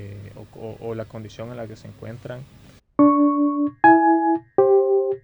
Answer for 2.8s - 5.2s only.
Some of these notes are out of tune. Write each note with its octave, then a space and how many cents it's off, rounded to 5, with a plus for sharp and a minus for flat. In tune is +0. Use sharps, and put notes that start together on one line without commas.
D4 -15 C#6 +0
E4 +0 G#5 +15
G4 +0 C5 +20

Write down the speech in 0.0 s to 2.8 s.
o, o, la condición en la que se encuentran,